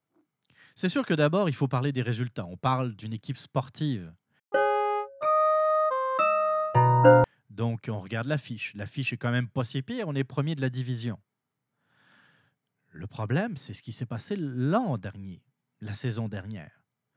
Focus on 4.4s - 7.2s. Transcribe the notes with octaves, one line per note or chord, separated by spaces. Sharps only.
G#4 C#5
D#5 D#6 D7
C5
D#5 E6 E7
B2 A#5
D4 C5 F5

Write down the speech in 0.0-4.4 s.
C'est sûr que d'abord, il faut parler des résultats. On parle d'une équipe sportive.